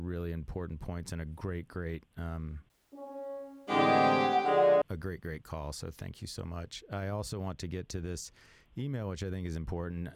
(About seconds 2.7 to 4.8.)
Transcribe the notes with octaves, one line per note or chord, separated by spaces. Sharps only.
C#4
A2 D3 E3 G#3 C4 D4 G4 F#5
D3 F3 G#3 D4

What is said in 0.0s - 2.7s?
really important points and a great, great, um,